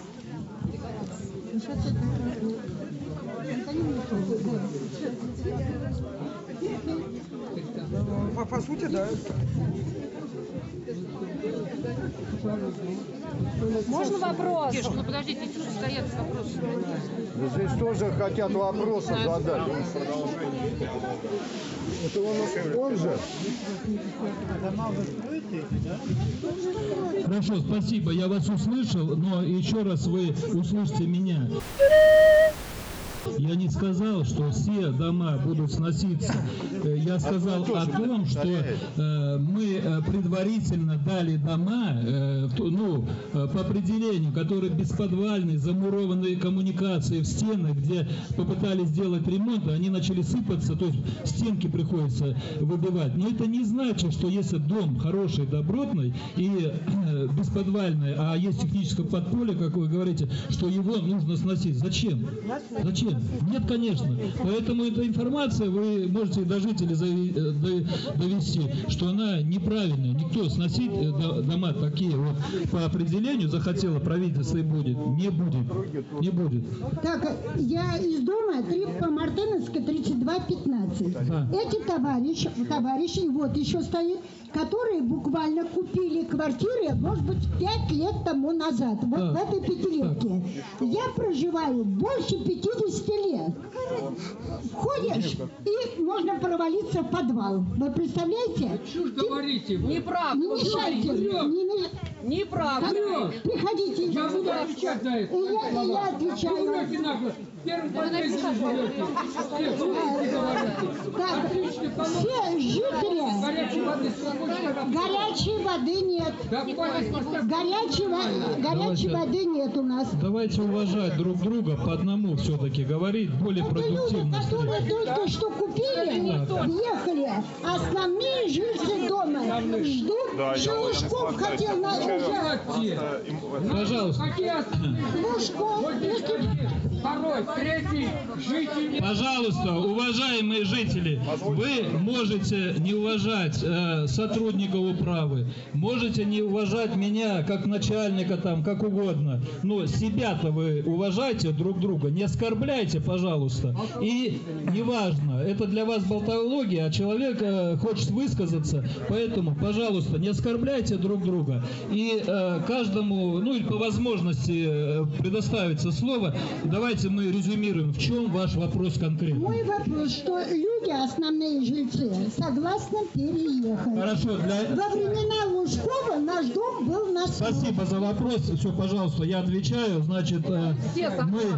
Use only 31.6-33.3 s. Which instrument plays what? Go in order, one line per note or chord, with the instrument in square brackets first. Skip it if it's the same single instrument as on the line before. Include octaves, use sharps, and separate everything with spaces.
[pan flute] C#5
D#5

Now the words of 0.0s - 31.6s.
Сейчас По, по сути, да. Можно вопрос? Кеш, ну подождите, же стоят с вопросами. Да Здесь тоже хотят вопросы задать. Это он, он же. Хорошо, спасибо, я вас услышал, но еще раз вы услышьте меня.